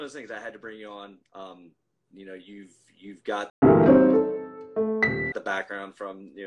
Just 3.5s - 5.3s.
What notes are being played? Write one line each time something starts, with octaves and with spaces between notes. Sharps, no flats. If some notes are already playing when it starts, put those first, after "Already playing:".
D2 G2 A#2 E3 A3 A#3
G3 C4 D#4 C5 C#5
A4
A3
D#1 B6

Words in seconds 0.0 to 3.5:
of those things I had to bring you on. Um, you know, you've you've got